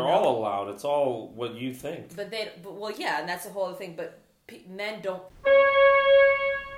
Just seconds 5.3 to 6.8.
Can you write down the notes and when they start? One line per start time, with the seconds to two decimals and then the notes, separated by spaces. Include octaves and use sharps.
5.45 C#5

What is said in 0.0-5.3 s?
know? all allowed. It's all what you think. But they, but, well, yeah, and that's the whole other thing. But p- men don't